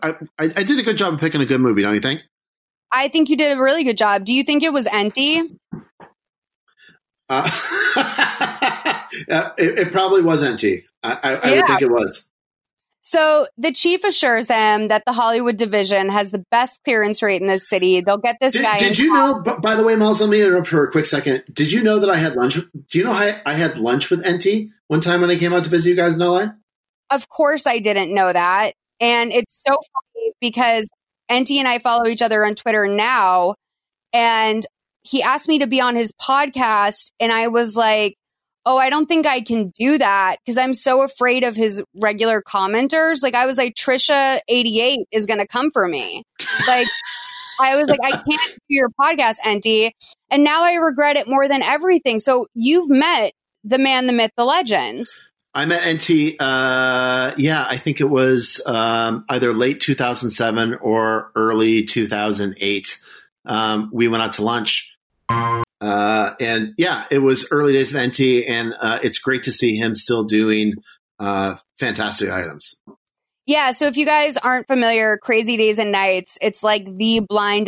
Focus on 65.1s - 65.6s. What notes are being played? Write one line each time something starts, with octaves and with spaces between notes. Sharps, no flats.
A#2 C6